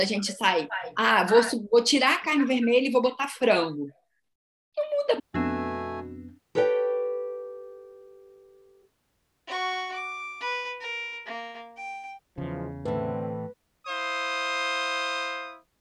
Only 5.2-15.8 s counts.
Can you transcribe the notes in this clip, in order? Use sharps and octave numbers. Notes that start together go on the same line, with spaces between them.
F2 B2 A3 B3 C4 D4 G#5 E7
G4 A4 B4 C#5 E5 G5
F#4 C#6
D6
B4
A#4
A#3
G5
E2 C#3 E3 F3 G#3
A2 D3 E3 C4 B4
E4 C5 F5 D#6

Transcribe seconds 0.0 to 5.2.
gente sai, ah, vou, vou tirar a carne vermelha e vou botar frango. Muda